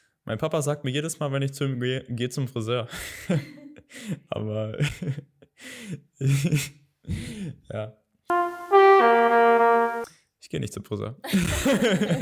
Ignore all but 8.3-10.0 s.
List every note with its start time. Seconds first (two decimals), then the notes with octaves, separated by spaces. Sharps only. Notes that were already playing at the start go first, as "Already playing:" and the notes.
Already playing: F4
8.72 G4
9.01 A#3
9.30 A#3
9.59 A#3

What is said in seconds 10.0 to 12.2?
ich gehe nicht zum Friseur.